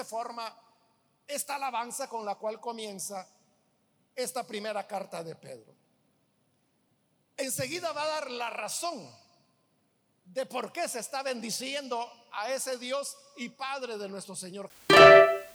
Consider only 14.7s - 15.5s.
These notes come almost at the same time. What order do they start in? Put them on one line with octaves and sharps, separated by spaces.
G4 D5 E5